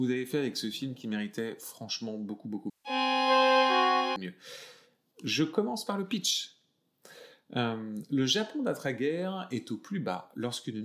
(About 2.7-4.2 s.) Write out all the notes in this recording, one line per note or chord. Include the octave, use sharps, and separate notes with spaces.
C4 G#5
C5
F#4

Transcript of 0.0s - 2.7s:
vous avez fait avec ce film qui méritait franchement beaucoup beaucoup